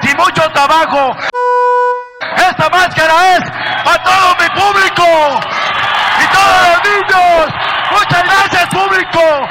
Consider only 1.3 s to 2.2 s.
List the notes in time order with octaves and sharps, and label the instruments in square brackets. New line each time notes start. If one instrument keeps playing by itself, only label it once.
[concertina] B4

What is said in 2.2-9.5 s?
Esta máscara es para todo mi público y todos los niños. Muchas gracias público.